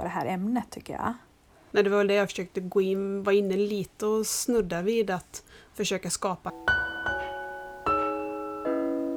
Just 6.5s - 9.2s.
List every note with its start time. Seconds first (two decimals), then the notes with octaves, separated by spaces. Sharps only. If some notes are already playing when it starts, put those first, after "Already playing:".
Already playing: E4 B4 F#5 A5
6.68 F#6
7.06 F#4 C#5 G#5 F#6
7.86 D#4 G#4 C#5 G#5 E6
8.65 C#4 E4 B4 D#5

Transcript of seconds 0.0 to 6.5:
det här ämnet tycker jag. Nej, det var väl det jag försökte gå in, var inne lite och snudda vid att försöka skapa